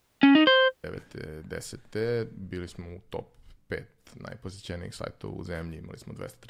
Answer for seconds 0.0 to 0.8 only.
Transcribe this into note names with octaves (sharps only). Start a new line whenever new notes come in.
C#4
D#4
C5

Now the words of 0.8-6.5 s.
9. 10. bili smo u top 5 najposjećenijih sajtova u zemlji, imali smo 200-300